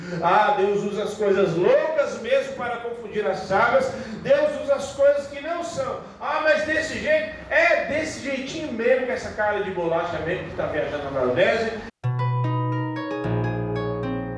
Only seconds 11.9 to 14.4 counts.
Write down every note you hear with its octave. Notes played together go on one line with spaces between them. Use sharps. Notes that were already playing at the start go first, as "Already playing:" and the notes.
B2
B4
D#4
A#4
C#5
G#4
A#1
G#4
C#5
C4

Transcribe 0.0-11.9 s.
Ah, Deus usa as coisas loucas mesmo para confundir as sábias. Deus usa as coisas que não são. Ah, mas desse jeito, é desse jeitinho mesmo, com essa cara de bolacha mesmo que está viajando na maionese